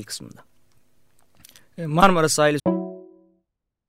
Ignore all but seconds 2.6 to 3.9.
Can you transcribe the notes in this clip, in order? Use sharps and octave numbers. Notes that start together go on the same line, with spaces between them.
F#3 E4